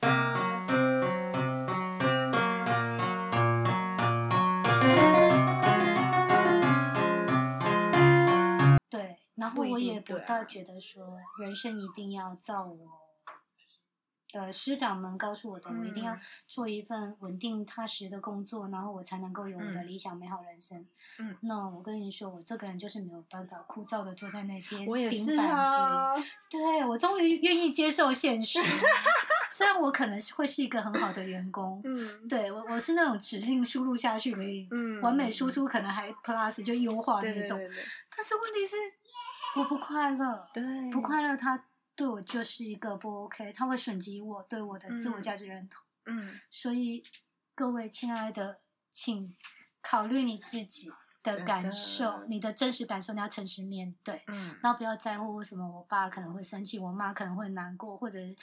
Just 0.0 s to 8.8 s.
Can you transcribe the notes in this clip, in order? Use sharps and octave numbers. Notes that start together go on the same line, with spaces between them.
C3 A#3
F#3
C3 C4
F#3
C3
F#3
C3 C4
F#3 A#3
A#2 A#3
F#3
A#2
F#3
A#2
F#3
A#2 A#3
C4
F4
F#3 D#4
F4
C3
F#4
F3 G#3 F#4
F4
C3 F#4
F#4
F3 G#3 F#4
F4
C3 C#4
F3 G#3
C3
F3
G#3
C#3 F4
F#3
C#3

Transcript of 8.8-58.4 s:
对，然后我也不大觉得说人生一定要照我。呃，师长们告诉我的，我一定要嗯做一份稳定踏实的工作，然后我才能够有我的嗯理想美好人生。嗯，那我跟你说，我这个人就是没有办法枯燥的坐在那边我也是顶板子。啊。对我终于愿意接受现实，虽然我可能是会是一个很好的员工，嗯对我我是那种指令输入下去可以嗯完美输出，可能还 plus 就优化那种。对对对但是问题是，我不快乐，对，不快乐，它 对我就是一个不 OK，它会损及我对我的自我价值认同。嗯，所以各位亲爱的，请考虑你自己的感受，的你的真实感受，你要诚实面对。嗯然后不要在乎为什么我爸可能会生气，我妈可能会难过，或者